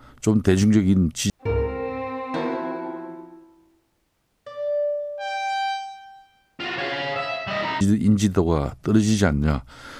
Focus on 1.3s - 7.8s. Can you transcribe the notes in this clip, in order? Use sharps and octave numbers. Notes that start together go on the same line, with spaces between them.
C#2 G#2 C4 A#4
F3 B3 E4 F#4 A#4 C5
D5
G5
F4 F#4
C#5 F5
E5
G3 D#5
E4 A#5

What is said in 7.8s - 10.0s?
인지도가 떨어지지 않냐.